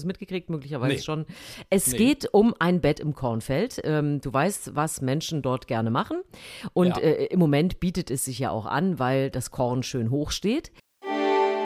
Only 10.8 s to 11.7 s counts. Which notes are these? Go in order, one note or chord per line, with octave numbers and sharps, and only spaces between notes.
A3 D4 G4